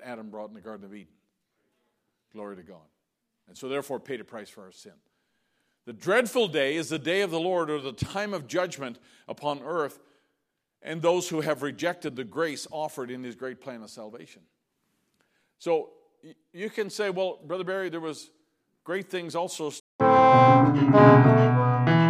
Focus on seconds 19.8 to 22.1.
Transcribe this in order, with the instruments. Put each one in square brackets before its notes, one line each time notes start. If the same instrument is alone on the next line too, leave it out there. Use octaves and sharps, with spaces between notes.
[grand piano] A2 [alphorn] C4
[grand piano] A2
B2
C#3
D3
C#3
C3
[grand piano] B2 [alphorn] G#3
[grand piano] C3
[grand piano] B2 [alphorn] A3
[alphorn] B3
[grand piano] E3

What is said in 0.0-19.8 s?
Adam brought in the Garden of Eden. Glory to God. And so, therefore, paid a price for our sin. The dreadful day is the day of the Lord, or the time of judgment upon earth, and those who have rejected the grace offered in his great plan of salvation. So, you can say, well, Brother Barry, there was great things also